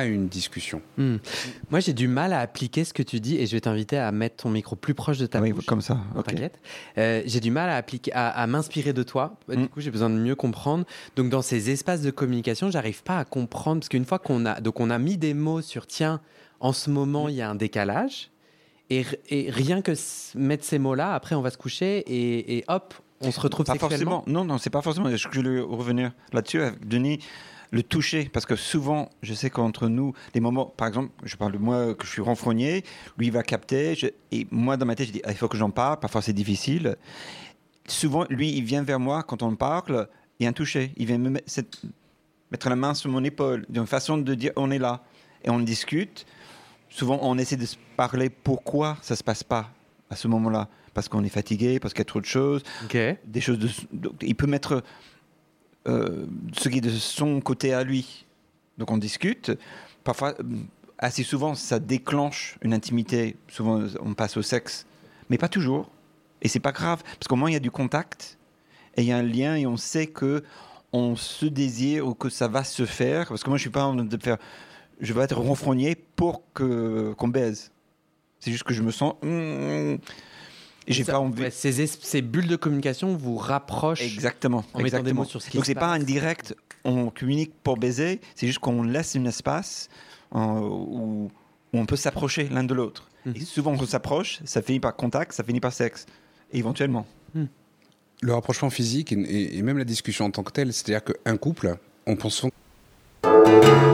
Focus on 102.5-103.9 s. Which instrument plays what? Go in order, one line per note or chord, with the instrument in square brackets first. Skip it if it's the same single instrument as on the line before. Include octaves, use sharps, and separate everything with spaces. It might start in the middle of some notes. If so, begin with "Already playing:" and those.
[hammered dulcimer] F#2 F3 E4 [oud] A4
[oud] A2 A3 [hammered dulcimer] A4
[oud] C#3 A3 G#4